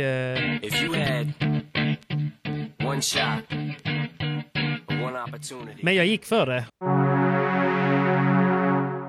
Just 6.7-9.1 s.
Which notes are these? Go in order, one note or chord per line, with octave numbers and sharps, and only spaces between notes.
C#3 F#3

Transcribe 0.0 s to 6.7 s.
eh, If you had one shot, one opportunity. Men jag gick för det.